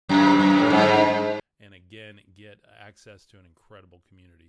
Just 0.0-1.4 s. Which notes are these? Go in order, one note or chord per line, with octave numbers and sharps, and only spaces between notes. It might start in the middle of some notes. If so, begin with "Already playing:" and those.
F#2
F#2
A2
G#2